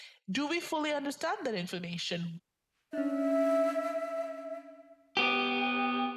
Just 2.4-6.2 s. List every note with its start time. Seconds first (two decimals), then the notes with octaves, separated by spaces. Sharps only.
2.93 C#4 D4 E5
5.17 B3 G4